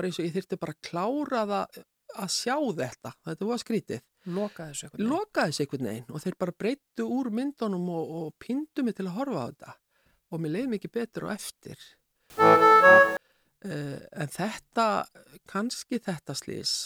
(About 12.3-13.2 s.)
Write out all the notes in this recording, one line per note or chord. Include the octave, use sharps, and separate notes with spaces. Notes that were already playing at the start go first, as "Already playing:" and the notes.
A2 E3 A4
A4
A2 F#3 C#5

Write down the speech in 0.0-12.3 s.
var eins og ég þyrfti bara að klára það að sjá þetta, þetta var skrítið. Loka þessu eitthvað. lokaði sig einhvern veginn og þeir bara breyttu úr myndunum og, og pindu mig til að horfa á þetta. Og mér leiði mikið betur og eftir.